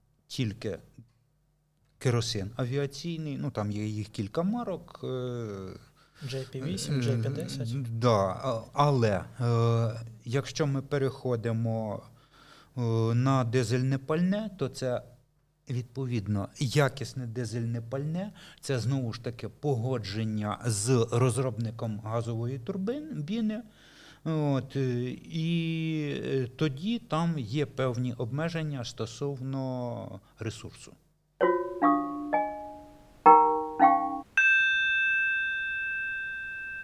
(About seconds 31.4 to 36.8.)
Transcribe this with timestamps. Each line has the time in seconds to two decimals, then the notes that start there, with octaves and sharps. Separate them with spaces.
31.41 F4 F#4 C5 C#5
31.82 D4 F5 C#6 D#6
32.33 D#5 G#5
33.26 D#4 G4 A#4 G5 A#5 C#6
33.79 C#4 D#4 F5 G5 C#6
34.37 G6 E7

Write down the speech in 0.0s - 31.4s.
тільки керосин авіаційний, ну там є їх кілька марок. е, JP8, JP10. Е, Да, але е, якщо ми переходимо е, на дизельне пальне, то це відповідно якісне дизельне пальне, це знову ж таки погодження з розробником газової турбіни. От, е, і е, тоді там є певні обмеження стосовно ресурсу.